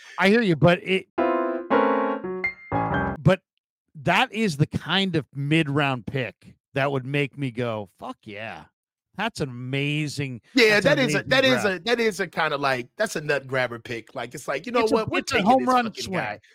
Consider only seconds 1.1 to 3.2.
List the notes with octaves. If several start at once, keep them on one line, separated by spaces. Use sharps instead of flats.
B3 C4 E4 F4
A3 C4 C#4 A#4 B4
F#3
C7
A1 C#4 G#5
F1 C2 C#4 G6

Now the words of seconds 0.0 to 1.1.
I hear you, but it